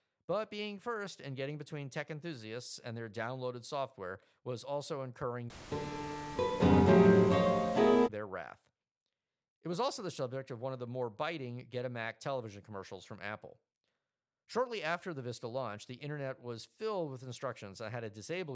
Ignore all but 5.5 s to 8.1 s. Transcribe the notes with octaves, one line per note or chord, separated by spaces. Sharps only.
D3
B4
F2 G#2 C#3 G3 B3 D#4
A2 D3 F3 F#3 D#4 G4
C5 C#5 D#5 F5
A3 B3 E4 G#4 A#4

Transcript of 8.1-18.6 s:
their wrath. It was also the subject of one of the more biting Get a Mac television commercials from Apple. Shortly after the Vista launch, the internet was filled with instructions on how to disable